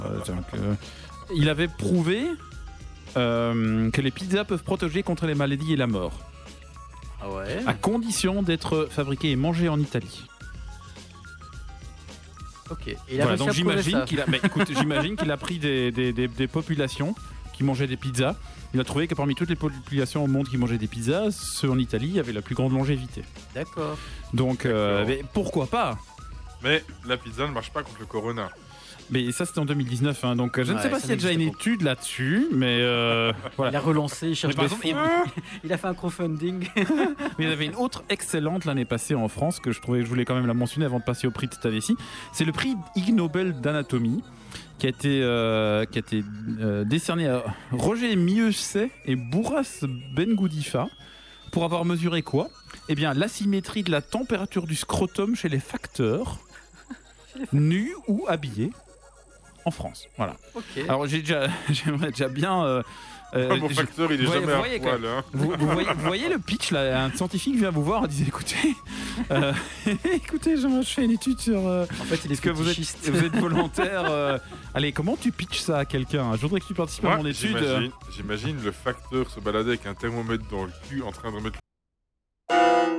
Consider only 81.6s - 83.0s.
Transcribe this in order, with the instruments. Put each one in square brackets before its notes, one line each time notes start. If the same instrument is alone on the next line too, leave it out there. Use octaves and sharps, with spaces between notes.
[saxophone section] E3 F3 B3 [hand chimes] E4 B4 [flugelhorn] F5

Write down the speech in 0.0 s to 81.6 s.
Euh, donc, euh, il avait prouvé euh, que les pizzas peuvent protéger contre les maladies et la mort, Ah ouais à condition d'être fabriquées et mangées en Italie. Ok. Et il a Voilà, donc j'imagine qu'il a, mais écoute, j'imagine qu'il a pris des, des- des- des populations qui mangeaient des pizzas. Il a trouvé que parmi toutes les populations au monde qui mangeaient des pizzas, ceux en Italie avaient la plus grande longévité. D'accord. Donc, euh, mais pourquoi pas? Mais la pizza ne marche pas contre le corona. Mais ça, c'était en 2019, hein, donc euh, je ne sais pas s'il y a déjà une étude là-dessus, mais euh, Il a relancé, il cherche des exemple, fonds. Il a fait un crowdfunding. Mais il y avait une autre excellente l'année passée en France que je trouvais, je voulais quand même la mentionner avant de passer au prix de cette année-ci. C'est le prix Ig Nobel d'anatomie qui a été, euh, qui a été euh, décerné à Roger Mieuxet et Bourras Bengoudifa pour avoir mesuré quoi? Eh bien, l'asymétrie de la température du scrotum chez les facteurs, nus ou habillés, en France. Voilà. Alors, j'ai déjà, j'aimerais déjà bien. euh, euh, Mon facteur, il est voyez- jamais voyez à poil. Hein. vous, vous voyez, vous voyez le pitch là Un scientifique vient vous voir et dit écoutez, euh, écoutez, je je fais une étude sur. euh, En fait, il est est-ce que vous êtes, fétichiste. vous êtes volontaire euh, Allez, comment tu pitches ça à quelqu'un Je voudrais que tu participes à mon étude. j'imagine, le facteur se balader avec un thermomètre dans le cul en train de remettre